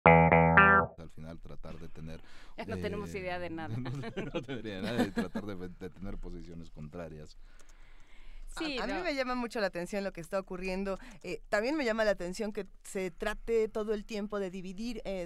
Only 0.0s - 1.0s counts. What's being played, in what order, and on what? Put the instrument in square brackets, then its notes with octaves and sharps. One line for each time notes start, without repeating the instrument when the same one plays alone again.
[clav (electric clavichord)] E2
E2
G3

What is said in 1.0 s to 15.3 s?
al final tratar de tener... Ya no eh, tenemos idea de nada. No, no tendría nada de tratar de, de tener posiciones contrarias. Sí, a, a no. mí me llama mucho la atención lo que está ocurriendo. Eh, también me llama la atención que se trate todo el tiempo de dividir eh,